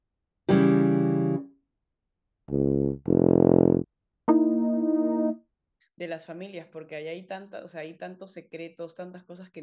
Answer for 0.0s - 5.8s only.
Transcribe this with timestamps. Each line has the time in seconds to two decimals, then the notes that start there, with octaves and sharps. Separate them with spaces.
0.49 C#3 E3 G3 G4
2.50 C#2
3.07 F1
4.28 A#3 D#4 E4